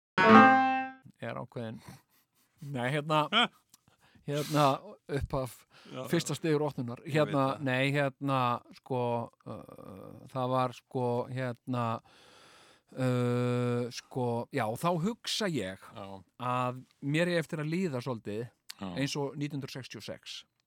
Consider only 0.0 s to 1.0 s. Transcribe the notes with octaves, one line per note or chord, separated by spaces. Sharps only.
F#3
A3
A2
C4